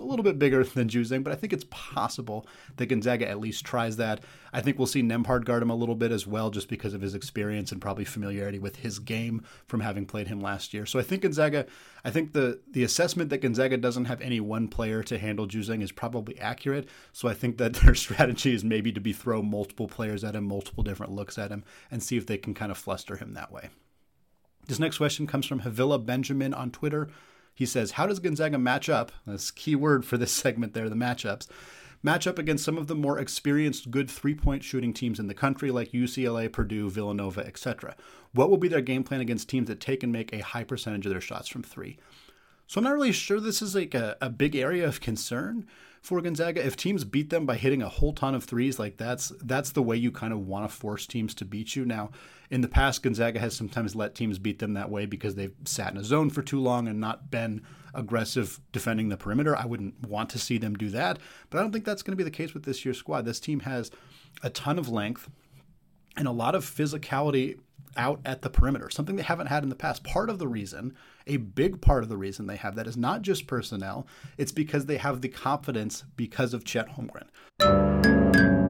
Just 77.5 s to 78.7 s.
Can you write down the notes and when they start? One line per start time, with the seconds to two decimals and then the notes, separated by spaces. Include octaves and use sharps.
77.60 D2 G2 D5 E6
78.04 A3 C#4 G#6
78.34 B2 F#3 C#4 G6 G#6